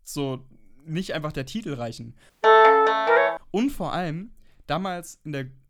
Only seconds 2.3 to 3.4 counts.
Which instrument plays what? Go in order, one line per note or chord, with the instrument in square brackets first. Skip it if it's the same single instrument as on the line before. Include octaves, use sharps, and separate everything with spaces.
[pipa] A3 [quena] A4
[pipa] C#3
A3
[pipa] E3 [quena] A#4
[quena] C#5